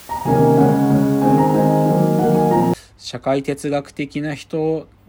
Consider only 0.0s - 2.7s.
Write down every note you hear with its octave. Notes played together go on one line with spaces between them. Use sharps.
A#5
C3 D#3 A#3 C#4 G#5
C#3 G#3 C#4 F#5
C#3 G#3 C#4
D#3 G#3 C4 G#5
A#5
D#3 G#3 C4 G#5
D#3 F#3 A#3
D#3 F#3 A#3 F#5
G#5
A#2 F3 C4 A#5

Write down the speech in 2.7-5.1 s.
社会哲学的な人